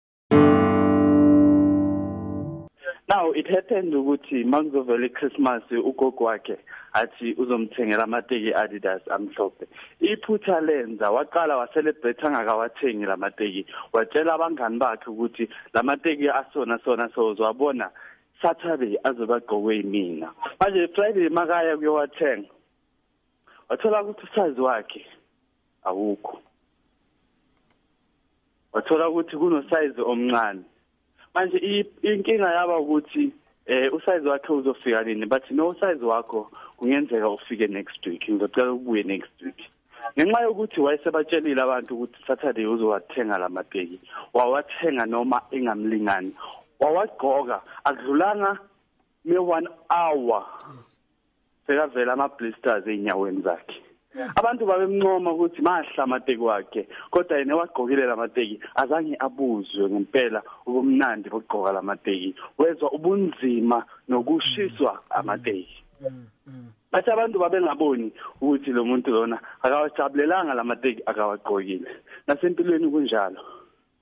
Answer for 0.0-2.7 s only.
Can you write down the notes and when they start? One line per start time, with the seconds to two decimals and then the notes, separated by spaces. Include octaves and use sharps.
0.31 E2 G2 D3